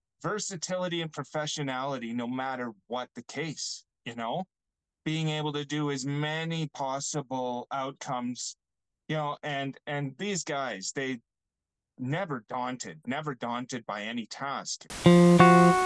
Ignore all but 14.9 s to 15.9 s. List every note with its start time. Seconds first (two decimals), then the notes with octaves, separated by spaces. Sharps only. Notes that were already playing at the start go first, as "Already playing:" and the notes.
15.06 F3
15.39 F3 F#4